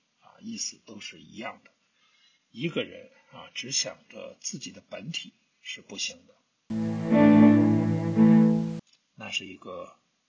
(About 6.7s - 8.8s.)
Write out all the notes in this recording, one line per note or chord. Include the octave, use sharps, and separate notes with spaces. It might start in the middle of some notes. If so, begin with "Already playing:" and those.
Already playing: A2 E3
A3 D4
E3 A3